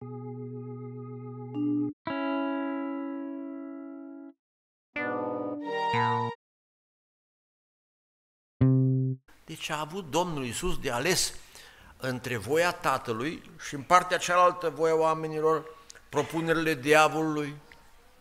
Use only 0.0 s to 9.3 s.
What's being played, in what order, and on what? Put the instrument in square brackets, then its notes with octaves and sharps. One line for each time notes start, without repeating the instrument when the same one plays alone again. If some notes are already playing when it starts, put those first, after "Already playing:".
[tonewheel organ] B2 G#4
[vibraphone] D4
[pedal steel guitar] C#4 E4
[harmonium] G#2 B2 B3 [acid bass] D4
[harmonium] D#3 G3 [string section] A#4 A#5
[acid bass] A#2 [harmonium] F#5 [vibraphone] A5 B5
[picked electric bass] C3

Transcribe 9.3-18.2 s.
Deci a avut Domnul Iisus de ales între voia Tatălui și în partea cealaltă voia oamenilor, propunerile diavolului.